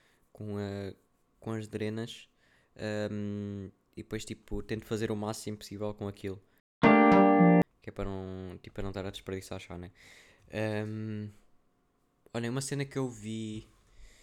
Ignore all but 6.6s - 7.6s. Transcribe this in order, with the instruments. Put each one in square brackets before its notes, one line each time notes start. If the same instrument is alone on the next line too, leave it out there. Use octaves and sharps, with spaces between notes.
[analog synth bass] A3 [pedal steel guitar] A#3 D4 G4
[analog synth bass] G3
F3